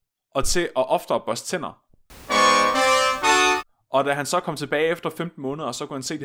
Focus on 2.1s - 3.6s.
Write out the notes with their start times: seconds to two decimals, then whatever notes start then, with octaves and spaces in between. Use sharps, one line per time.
2.30 G#3 B3 D#4 C5 D5 C#6
2.74 C4 D5
3.23 D4 F#4 A4 A5 C#6 D#6